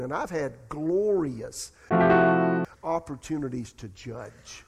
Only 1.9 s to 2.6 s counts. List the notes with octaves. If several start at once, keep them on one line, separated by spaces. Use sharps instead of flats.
C3 F3 A3 F#4
G4
E4 F#4